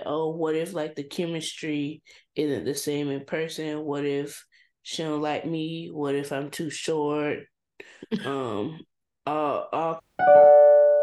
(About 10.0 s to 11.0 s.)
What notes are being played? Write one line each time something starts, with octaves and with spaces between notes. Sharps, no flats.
F#5
D5
A4
F#5